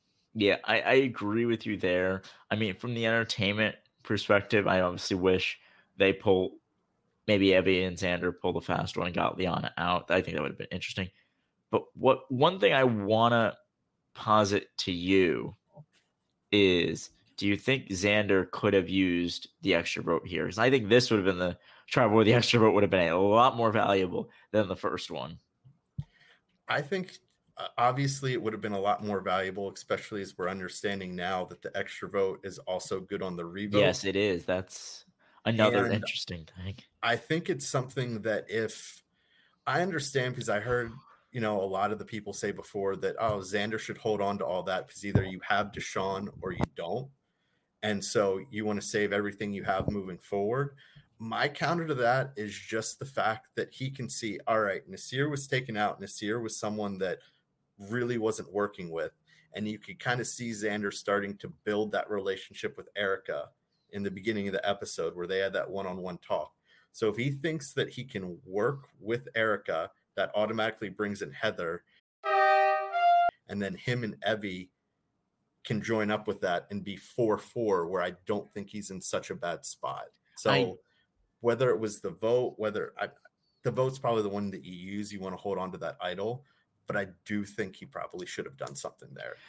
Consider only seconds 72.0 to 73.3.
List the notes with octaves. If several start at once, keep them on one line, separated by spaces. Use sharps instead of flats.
G4 D#5
F5